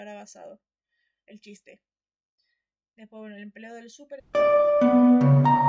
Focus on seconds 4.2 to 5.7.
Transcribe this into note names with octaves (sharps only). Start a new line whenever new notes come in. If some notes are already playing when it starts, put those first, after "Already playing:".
D5
B3
C#3
A#5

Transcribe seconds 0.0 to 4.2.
habrá basado el chiste. Después, bueno, el empleado del súper